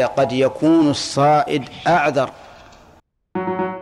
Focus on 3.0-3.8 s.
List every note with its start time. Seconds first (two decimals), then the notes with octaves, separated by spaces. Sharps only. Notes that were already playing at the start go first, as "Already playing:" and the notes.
3.35 F#3
3.47 F#3
3.59 F#3